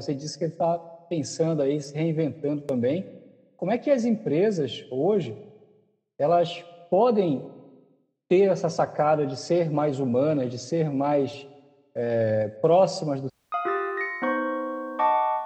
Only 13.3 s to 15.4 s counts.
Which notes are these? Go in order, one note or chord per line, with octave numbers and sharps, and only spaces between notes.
F5 D#6
F4 G4 D#6 E6 A6
A#6 C#7
B3 D#4 C5 C#6
D#5 F#5 A5 C#6 D6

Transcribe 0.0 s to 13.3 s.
Você disse que está pensando aí, se reinventando também. Como é que as empresas hoje elas podem ter essa sacada de ser mais humanas, de ser mais é, próximas do